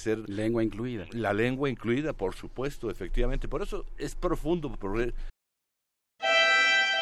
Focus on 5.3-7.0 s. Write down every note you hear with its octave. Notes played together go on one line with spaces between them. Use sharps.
E5 G5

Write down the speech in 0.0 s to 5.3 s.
ser Lengua incluida. la lengua incluida, por supuesto, efectivamente. Por eso es profundo, porque